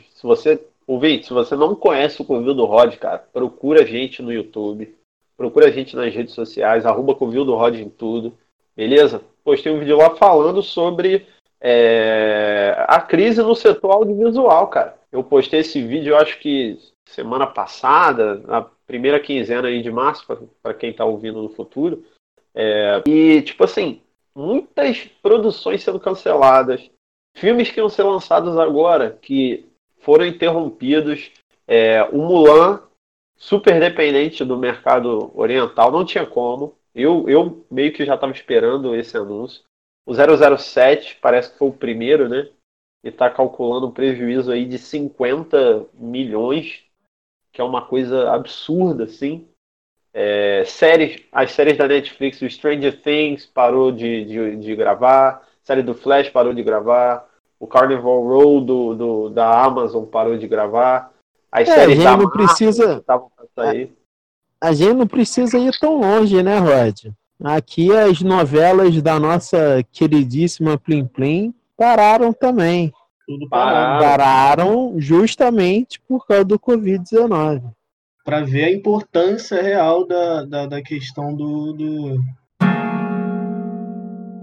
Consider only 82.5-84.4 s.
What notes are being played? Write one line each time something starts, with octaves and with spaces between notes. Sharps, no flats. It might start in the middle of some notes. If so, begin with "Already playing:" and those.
F#3 A3 A#3 G#4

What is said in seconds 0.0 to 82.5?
Se você, ouvinte, se você não conhece o Covil do Rod, cara, procura a gente no YouTube, procura a gente nas redes sociais, arroba Covil do Rod em tudo, beleza? Postei um vídeo lá falando sobre é, a crise no setor audiovisual, cara. Eu postei esse vídeo, eu acho que semana passada, na primeira quinzena aí de março, para quem está ouvindo no futuro. É, e, tipo assim, muitas produções sendo canceladas, filmes que iam ser lançados agora, que foram interrompidos. É, o Mulan, super dependente do mercado oriental, não tinha como. Eu, eu meio que já estava esperando esse anúncio. O 007 parece que foi o primeiro, né? e está calculando um prejuízo aí de 50 milhões, que é uma coisa absurda, assim. É, séries, as séries da Netflix, o Stranger Things parou de, de, de gravar, série do Flash parou de gravar, o Carnival Row do, do, da Amazon parou de gravar, as é, séries da Marvel precisa, estavam pra sair. A, a gente não precisa ir tão longe, né, Rod? Aqui as novelas da nossa queridíssima Plim Plim pararam também. Tudo pararam. Pararam justamente por causa do Covid-19 para ver a importância real da, da, da questão do, do